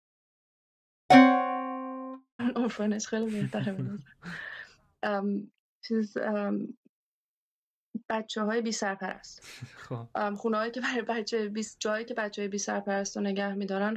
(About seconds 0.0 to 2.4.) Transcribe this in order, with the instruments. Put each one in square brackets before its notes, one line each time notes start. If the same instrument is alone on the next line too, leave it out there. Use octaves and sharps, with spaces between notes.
[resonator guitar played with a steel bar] C4 C#5 F#5